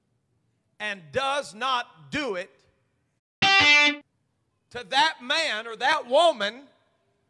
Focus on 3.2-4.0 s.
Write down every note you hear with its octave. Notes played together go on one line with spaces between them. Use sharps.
G4
D4